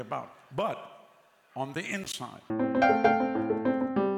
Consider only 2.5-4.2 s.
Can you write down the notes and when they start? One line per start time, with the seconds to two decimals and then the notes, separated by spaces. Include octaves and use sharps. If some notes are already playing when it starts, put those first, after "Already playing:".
Already playing: A2
2.59 C4
2.75 C4
2.82 F5 G5
2.89 A3
3.04 A3 F5 G5
3.20 C4
3.35 A2
3.50 A3
3.65 C4
3.81 C4
3.96 G3